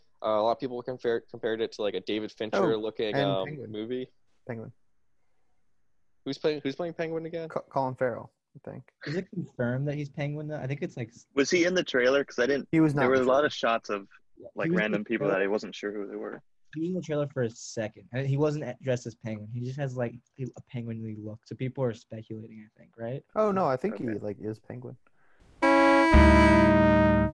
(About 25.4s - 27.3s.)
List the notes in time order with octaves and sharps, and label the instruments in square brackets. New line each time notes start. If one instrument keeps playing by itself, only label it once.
[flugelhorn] C#4 [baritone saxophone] E4
[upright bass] D2 [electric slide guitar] A2 G3 [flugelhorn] D#4